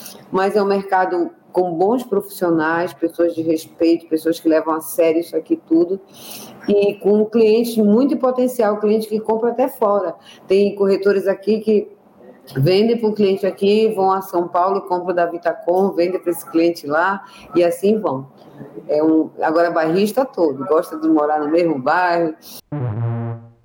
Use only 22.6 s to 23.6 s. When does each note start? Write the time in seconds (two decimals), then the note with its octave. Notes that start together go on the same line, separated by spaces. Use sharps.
22.72 D3
22.80 B2
22.88 G#2
22.96 A#2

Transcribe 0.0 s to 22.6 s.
Mas é um mercado com bons profissionais, pessoas de respeito, pessoas que levam a sério isso aqui tudo, e com clientes muito potencial, cliente que compra até fora. Tem corretores aqui que Vende para o cliente aqui, vão a São Paulo, compram da Vitacom, vende para esse cliente lá e assim vão. É um, agora, bairrista todo, gosta de morar no mesmo bairro,